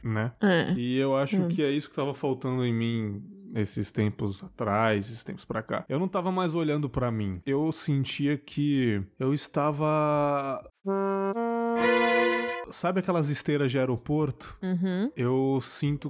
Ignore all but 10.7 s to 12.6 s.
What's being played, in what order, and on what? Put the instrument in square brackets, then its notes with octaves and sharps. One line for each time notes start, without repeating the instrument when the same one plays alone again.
[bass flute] G3
A#3
[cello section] F4 B4